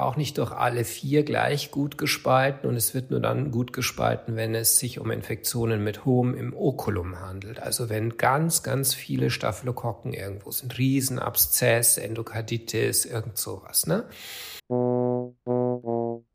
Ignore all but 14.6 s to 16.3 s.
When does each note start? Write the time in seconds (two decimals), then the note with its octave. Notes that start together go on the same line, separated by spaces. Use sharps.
14.71 B2
15.47 B2
15.86 A#2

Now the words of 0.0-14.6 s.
auch nicht durch alle vier gleich gut gespalten und es wird nur dann gut gespalten, wenn es sich um Infektionen mit hohem im Okulum handelt. Also wenn ganz, ganz viele Staphylokokken irgendwo sind, Riesenabszess, Endokarditis, irgend sowas. Ne?